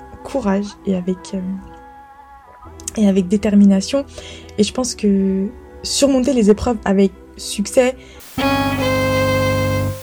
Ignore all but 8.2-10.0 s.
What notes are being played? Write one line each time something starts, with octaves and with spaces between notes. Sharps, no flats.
G1 C4 C#4
C5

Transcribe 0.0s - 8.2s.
courage et avec, euh, et avec détermination. Et je pense que surmonter les épreuves avec succès,